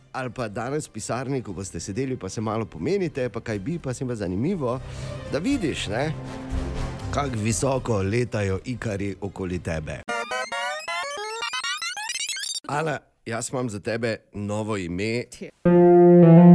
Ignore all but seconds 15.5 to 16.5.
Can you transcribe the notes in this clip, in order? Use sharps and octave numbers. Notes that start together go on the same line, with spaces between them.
F3
E3
F3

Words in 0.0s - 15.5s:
Ali pa danes v pisarni, ko boste sedeli, pa se malo pomenite, pa kaj bi, pa se jim zanimivo, da vidiš, ne, kako visoko letajo ikari okoli tebe. Ana, jaz imam za tebe novo ime, Tjo.